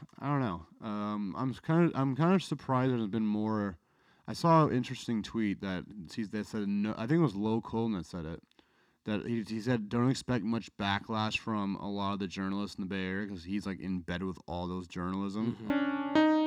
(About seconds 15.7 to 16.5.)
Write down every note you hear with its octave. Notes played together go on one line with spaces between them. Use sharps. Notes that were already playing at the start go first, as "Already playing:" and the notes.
Already playing: C#4 D4
D#4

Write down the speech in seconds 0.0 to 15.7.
I don't know. Um, I'm kind of I'm kind of surprised there's been more. I saw an interesting tweet that he's that said no. I think it was Lowell Cohn that said it. That he, he said don't expect much backlash from a lot of the journalists in the Bay Area because he's like in bed with all those journalism, Mhm.